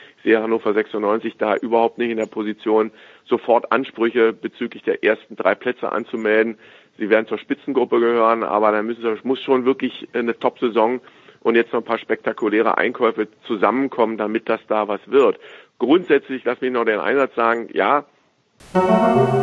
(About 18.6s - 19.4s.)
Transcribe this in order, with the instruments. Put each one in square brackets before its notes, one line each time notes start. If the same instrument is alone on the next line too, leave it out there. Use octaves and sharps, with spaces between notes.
[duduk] F#3 [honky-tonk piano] F#4
[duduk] A3
A#3
C3